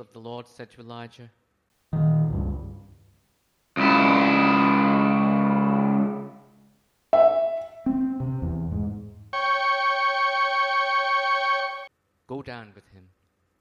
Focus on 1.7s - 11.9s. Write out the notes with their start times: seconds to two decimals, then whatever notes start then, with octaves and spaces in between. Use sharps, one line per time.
1.93 A#2 D#3
2.30 C#2 G2
3.77 C#2 E4
7.13 E5
7.86 C4
8.20 C3
8.42 E2
8.72 G#2
9.33 C#5 G5 C#6